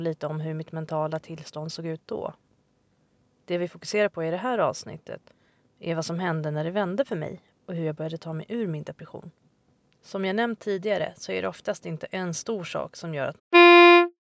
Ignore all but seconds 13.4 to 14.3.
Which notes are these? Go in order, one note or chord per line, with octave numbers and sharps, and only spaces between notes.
F4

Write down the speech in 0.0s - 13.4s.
lite om hur mitt mentala tillstånd såg ut då. Det vi fokuserar på i det här avsnittet är vad som hände när det vände för mig och hur jag började ta mig ur min depression. Som jag nämnt tidigare så är det oftast inte en stor sak som gör att